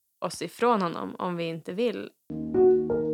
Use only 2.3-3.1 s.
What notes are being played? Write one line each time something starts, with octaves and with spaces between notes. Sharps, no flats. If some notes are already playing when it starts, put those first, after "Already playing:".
Already playing: D#2 D#3 A#3 C#4
F#4
A#4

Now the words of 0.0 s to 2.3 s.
oss ifrån honom om vi inte vill